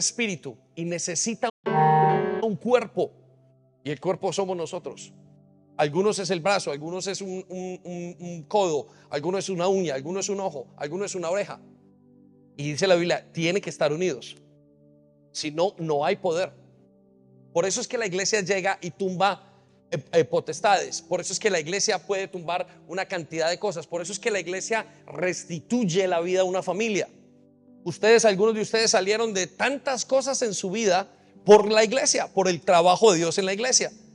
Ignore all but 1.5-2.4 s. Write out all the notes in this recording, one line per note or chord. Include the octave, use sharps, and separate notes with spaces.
D#3 G3 A3
G3
F#3 G#3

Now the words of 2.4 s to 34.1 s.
un cuerpo. Y el cuerpo somos nosotros. Algunos es el brazo, algunos es un, codo, algunos es una uña, algunos es un ojo, algunos es una oreja. Y dice la Biblia, tiene que estar unidos. Si no, no hay poder. Por eso es que la iglesia llega y tumba eh, eh, potestades. Por eso es que la iglesia puede tumbar una cantidad de cosas. Por eso es que la iglesia restituye la vida a una familia. Ustedes, algunos de ustedes salieron de tantas cosas en su vida por la iglesia, por el trabajo de Dios en la iglesia.